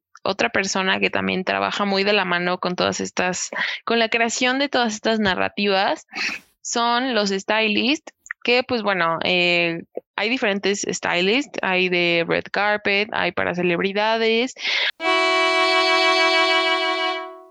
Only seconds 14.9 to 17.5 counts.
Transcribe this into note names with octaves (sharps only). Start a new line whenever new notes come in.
E4 F#4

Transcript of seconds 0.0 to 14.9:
otra persona que también trabaja muy de la mano con todas estas, con la creación de todas estas narrativas, son los stylists que pues bueno, eh, hay diferentes stylists, hay de red carpet, hay para celebridades,